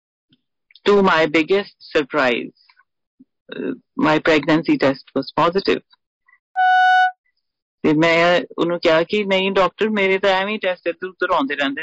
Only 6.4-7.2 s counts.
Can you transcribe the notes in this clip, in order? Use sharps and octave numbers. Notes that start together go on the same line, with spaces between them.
F#5